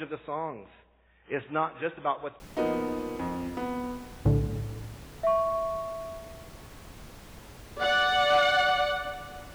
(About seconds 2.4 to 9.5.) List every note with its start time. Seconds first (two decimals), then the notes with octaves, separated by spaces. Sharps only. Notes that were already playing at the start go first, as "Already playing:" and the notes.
2.57 F3 A#3 B3 D#4
3.19 F2
3.57 B3
4.25 B1 A2 D3
5.23 E5 C#6
7.80 D5 F#5